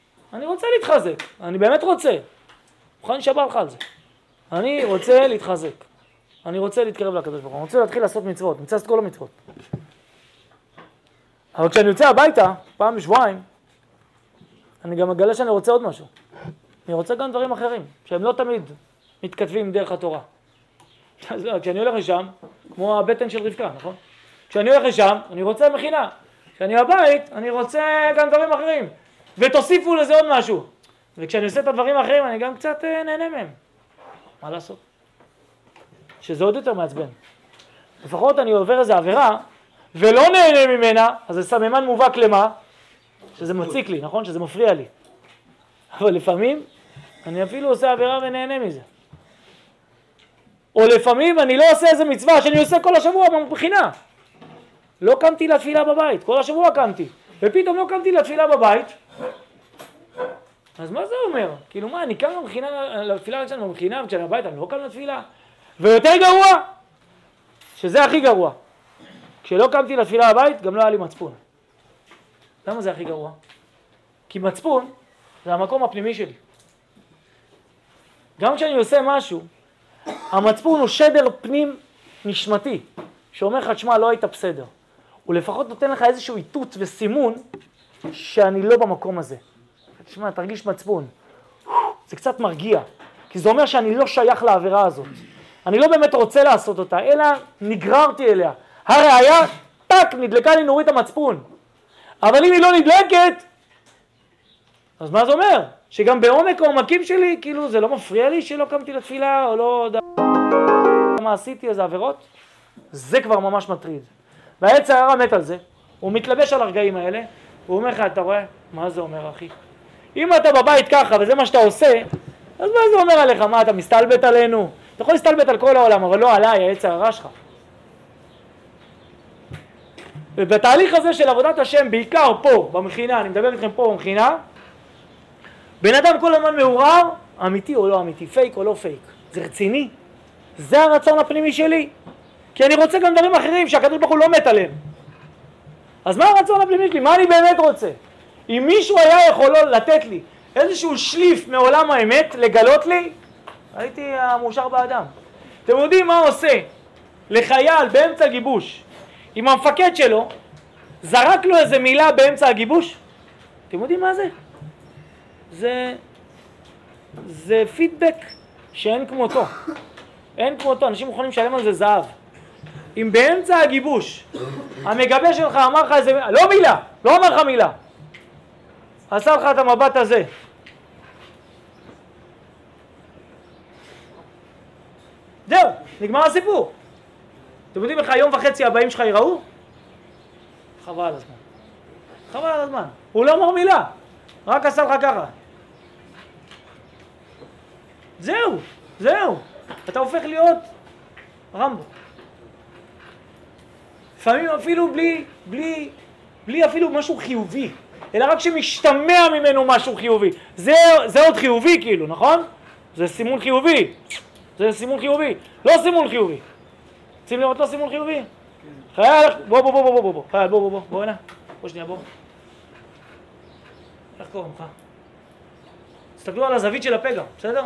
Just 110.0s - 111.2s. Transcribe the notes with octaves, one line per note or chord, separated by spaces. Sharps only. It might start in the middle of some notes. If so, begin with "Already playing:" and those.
Already playing: F4
G#3 C4 D#4 C5 D#5
C5 D#5
A#4 C#5
G#4 C5
G4 A#4